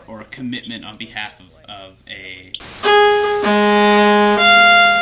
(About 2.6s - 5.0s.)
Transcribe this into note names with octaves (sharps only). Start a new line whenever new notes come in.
G#4
G#3
F5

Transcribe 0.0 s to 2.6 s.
or a commitment on behalf of, of a